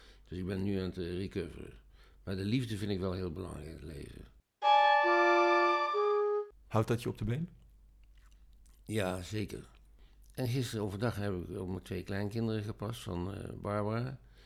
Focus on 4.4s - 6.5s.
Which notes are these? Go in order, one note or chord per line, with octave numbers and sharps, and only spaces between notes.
D5 G#5 A5
F4 D6
G#4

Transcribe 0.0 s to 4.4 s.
Dus ik ben nu aan het eh, recoveren. Maar de liefde vind ik wel heel belangrijk in het leven.